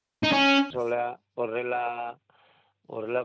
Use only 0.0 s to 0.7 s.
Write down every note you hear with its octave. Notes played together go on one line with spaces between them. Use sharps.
D#4
C#4